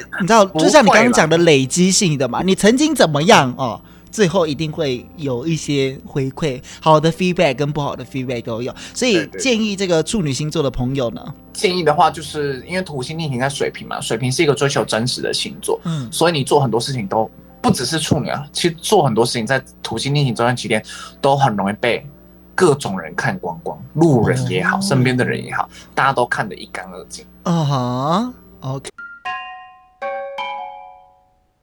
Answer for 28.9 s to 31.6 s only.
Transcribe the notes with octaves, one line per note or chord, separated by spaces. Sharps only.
F6
F#5 C6 G#6 A#6 D#7 F7
C#5 G5 C#6 G6 C#7
G#5 A5 B5 C#7 D7 G7
F#5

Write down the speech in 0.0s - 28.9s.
你知道， 就像你刚刚讲的累积性的嘛，你曾经怎么样哦，最后一定会有一些回馈，好的 feedback 跟不好的 feedback 都有，所以建议这个处女星座的朋友呢，建议的话就是因为土星逆行在水瓶嘛，水瓶是一个追求真实的星座，嗯，所以你做很多事情都不只是处女啊，其实做很多事情在土星逆行这段期间都很容易被。各种人看光光，路人也好，身边的人也好，大家都看得一干二净。啊哈，OK。